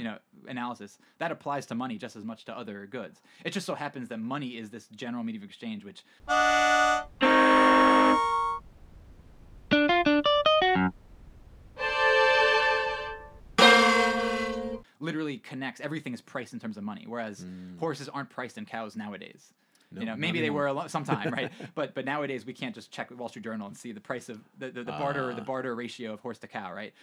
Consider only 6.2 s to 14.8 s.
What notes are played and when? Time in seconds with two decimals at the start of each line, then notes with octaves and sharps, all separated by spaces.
6.30 D4 D#5 F#5
7.23 C4 D#4 A#4 C#6
9.73 D4
9.89 F4
10.06 D4
10.26 D5
10.46 D#5
10.62 F#4
10.75 F#2
11.81 A4 C5 D5 A5 G6
13.58 A3 A#3 C5